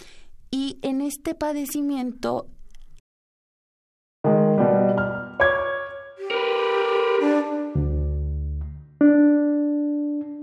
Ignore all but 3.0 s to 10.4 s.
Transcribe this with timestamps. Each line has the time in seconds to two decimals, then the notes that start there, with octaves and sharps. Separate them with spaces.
4.24 D#3 G#3
4.58 B2 G3
4.98 F6
5.40 C#5 D6 G#6
6.18 G4
6.31 A#4 B4
7.20 D4
7.75 D2
9.01 D4